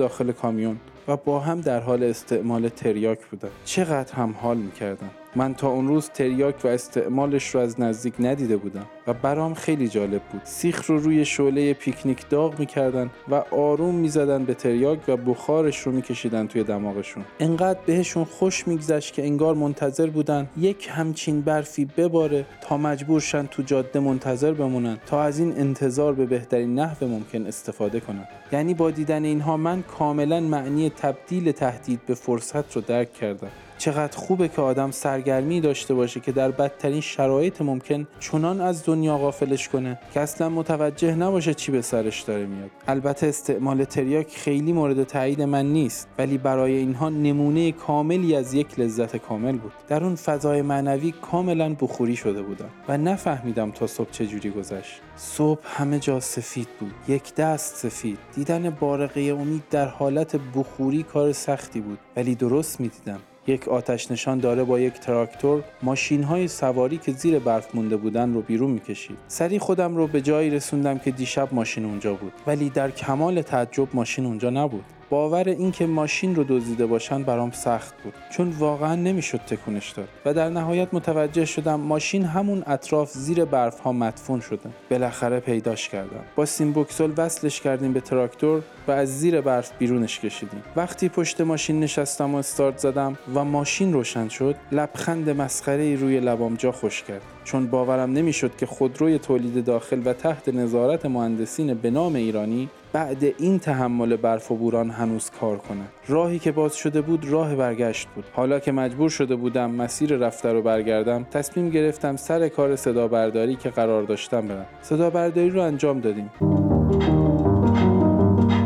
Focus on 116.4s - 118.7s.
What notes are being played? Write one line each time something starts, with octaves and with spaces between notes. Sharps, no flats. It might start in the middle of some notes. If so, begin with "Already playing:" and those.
Already playing: G2 D#3 G3
D4
D#2
G3
D#3
D4
G2
A#3
F#3
D#4
G2
A#3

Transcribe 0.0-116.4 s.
داخل کامیون و با هم در حال استعمال تریاک بودن. چقدر هم حال می‌کردم. من تا اون روز تریاک و استعمالش رو از نزدیک ندیده بودم و برام خیلی جالب بود. سیخ رو روی شعله پیکنیک داغ می‌کردن و آروم می‌زدن به تریاک و بخارش رو میکشیدن توی دماغشون. انقدر بهشون خوش میگذشت که انگار منتظر بودن یک همچین برف برفی بباره تا مجبور شن تو جاده منتظر بمونن تا از این انتظار به بهترین نحو ممکن استفاده کنن. یعنی با دیدن اینها من کاملا معنی تبدیل تهدید به فرصت رو درک کردم. چقدر خوبه که آدم سرگرمی داشته باشه که در بدترین شرایط ممکن چنان از دنیا غافلش کنه که اصلا متوجه نباشه چی به سرش داره میاد. البته استعمال تریاک خیلی مورد تایید من نیست ولی برای اینها نمونه کاملی از یک لذت کامل بود. در اون فضای معنوی کاملا بخوری شده بودم و نفهمیدم تا صبح چجوری گذشت. صبح همه جا سفید بود یک دست سفید. دیدن بارقه امید در حالت بخوری کار سختی بود ولی درست می‌دیدم. یک آتش نشان داره با یک تراکتور ماشین های سواری که زیر برف مونده بودن رو بیرون می‌کشید. سری خودم رو به جایی رسوندم که دیشب ماشین اونجا بود. ولی در کمال تعجب ماشین اونجا نبود. باور اینکه ماشین رو دزدیده باشن برام سخت بود چون واقعا نمی‌شد تکونش داد. و در نهایت متوجه شدم ماشین همون اطراف زیر برف ها مدفون شده. بالاخره پیداش کردم. با سیمبوکسل وصلش کردیم به تراکتور و از زیر برف بیرونش کشیدیم. وقتی پشت ماشین نشستم و استارت زدم و ماشین روشن شد لبخند مسخره روی لبام جا خوش کرد. چون باورم نمی‌شد که خودروی تولید داخل و تحت نظارت مهندسین به نام ایرانی بعد این تحمل برف و بوران هنوز کار کنه. راهی که باز شده بود راه برگشت بود. حالا که مجبور شده بودم مسیر رفته رو برگردم تصمیم گرفتم سر کار صدا برداری که قرار داشتم برم. صدا برداری رو انجام دادیم.